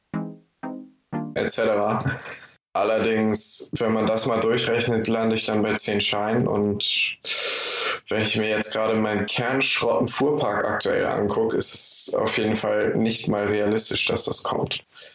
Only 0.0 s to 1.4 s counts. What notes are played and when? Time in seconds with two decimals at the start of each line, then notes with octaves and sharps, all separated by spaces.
0.14 E3 G#3 C4 D#4
0.63 E3 G#3 C4 D#4
1.13 D#3 G3 A#3 D4 F4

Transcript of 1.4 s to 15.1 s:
etc. Allerdings, wenn man das mal durchrechnet, lande ich dann bei 10 Scheinen und wenn ich mir jetzt gerade meinen Kernschrotten-Fuhrpark aktuell angucke, ist es auf jeden Fall nicht mal realistisch, dass das kommt.